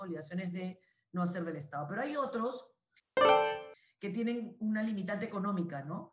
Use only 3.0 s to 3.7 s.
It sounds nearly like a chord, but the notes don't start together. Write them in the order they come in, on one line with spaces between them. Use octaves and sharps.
C5 D5 A4 G5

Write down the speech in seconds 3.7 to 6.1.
que tienen una limitante económica, ¿no?